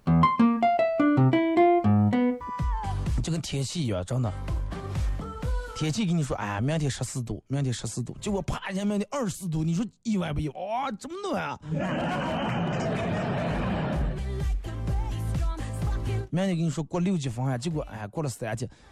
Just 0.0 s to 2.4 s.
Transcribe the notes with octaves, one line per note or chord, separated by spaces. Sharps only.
E2
C6
A#3
F5
E5
D4
C3
E4
F4
G#2
B3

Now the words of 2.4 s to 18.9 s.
就跟天气一样，真的。天气跟你说，哎，明天十四度，明天十四度，结果啪一下明天二十四度，你说意外不意外？哇、这么暖啊明天跟你说过六级风寒，结果哎过了三级，